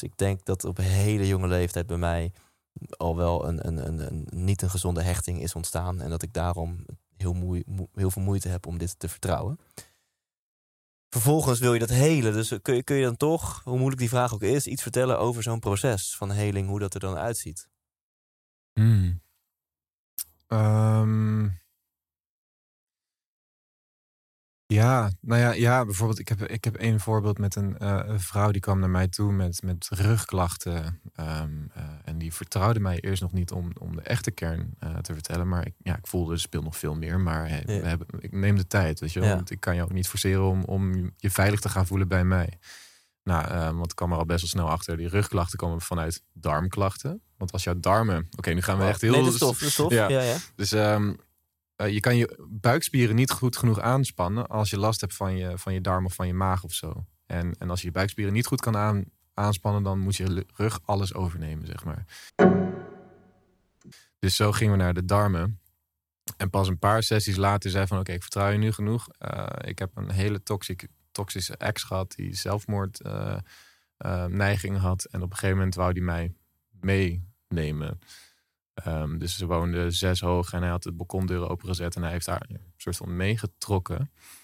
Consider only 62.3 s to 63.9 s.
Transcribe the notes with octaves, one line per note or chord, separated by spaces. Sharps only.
E2 G2 C3 F#3 A3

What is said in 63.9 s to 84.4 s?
Dus zo gingen we naar de darmen. En pas een paar sessies later zei van... oké, ik vertrouw je nu genoeg. Eh, ik heb een hele toxic, toxische ex gehad... die zelfmoord eh, eh, neiging had. En op een gegeven moment wou die mij meenemen... Ehm, dus ze woonde zes hoog en hij had de balkondeuren opengezet en hij heeft daar een soort van meegetrokken.